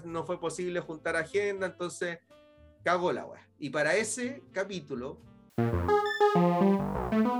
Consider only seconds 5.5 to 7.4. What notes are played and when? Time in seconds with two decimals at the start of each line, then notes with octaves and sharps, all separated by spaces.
5.58 A#2
5.73 F2
5.88 G#4
6.06 A6
6.20 G#4
6.35 F3
6.61 G3
6.79 G1
6.95 B1
7.12 A3
7.25 B3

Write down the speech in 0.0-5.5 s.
nos fue posible juntar agenda, entonces cagó la weá. Y para ese capítulo